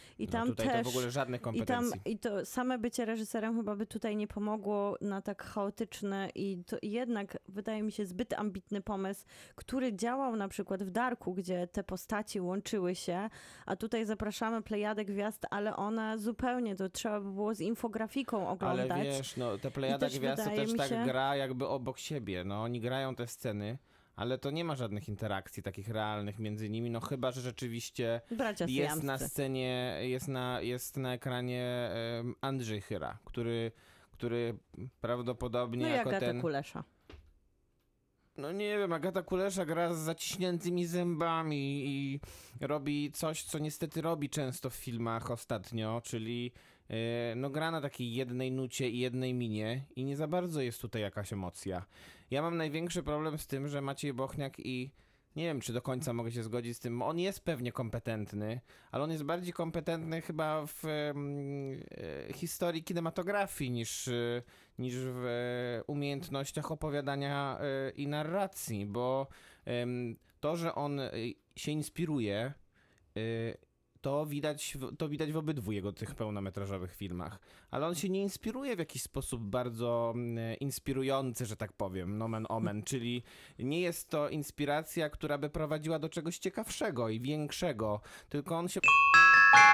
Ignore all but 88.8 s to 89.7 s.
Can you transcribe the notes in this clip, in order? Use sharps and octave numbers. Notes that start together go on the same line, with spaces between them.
C#6 D#7 E7
E6 G#6 E7
G#6 A6
G#5 C#6 F#6 A6 C7 D7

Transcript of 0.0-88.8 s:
I tam no tutaj też. to w ogóle żadnych I tam kompetencji. i to same bycie reżyserem chyba by tutaj nie pomogło na tak chaotyczny i to jednak wydaje mi się zbyt ambitny pomysł, który działał na przykład w Darku, gdzie te postaci łączyły się, a tutaj zapraszamy plejadę gwiazd, ale one zupełnie to trzeba by było z infografiką oglądać. Ale wiesz, no te Plejada też Gwiazd też mi tak się- gra jakby obok siebie. No oni grają te sceny, ale to nie ma żadnych interakcji takich realnych między nimi, no chyba, że rzeczywiście jest na scenie, jest na, jest na ekranie Andrzej Chyra, który, który prawdopodobnie No jako ten... kulesza. No nie wiem, Agata Kulesza gra z zaciśniętymi zębami i robi coś, co niestety robi często w filmach ostatnio, czyli e, no gra na takiej jednej nucie i jednej minie i nie za bardzo jest tutaj jakaś emocja. Ja mam największy problem z tym, że Maciej Bochniak i nie wiem, czy do końca mogę się zgodzić z tym. On jest pewnie kompetentny, ale on jest bardziej kompetentny chyba w e, historii kinematografii niż, e, niż w e, umiejętnościach opowiadania e, i narracji, bo to, że on e, się inspiruje, e, to widać, w- to widać w obydwu jego tych pełnometrażowych filmach. Ale on się nie inspiruje w jakiś sposób bardzo mm, inspirujący, że tak powiem, nomen omen, czyli nie jest to inspiracja, która by prowadziła do czegoś ciekawszego i większego, tylko on się